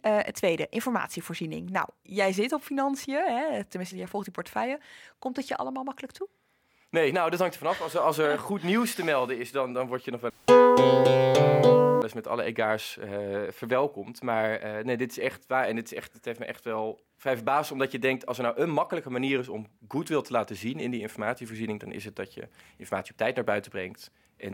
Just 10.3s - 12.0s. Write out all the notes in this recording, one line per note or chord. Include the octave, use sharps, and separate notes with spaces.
B3 G#4
C3
C3
D3 D4
B3